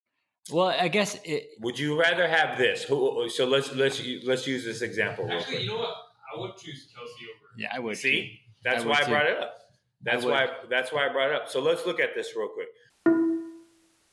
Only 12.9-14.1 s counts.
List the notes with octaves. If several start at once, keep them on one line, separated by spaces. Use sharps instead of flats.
E4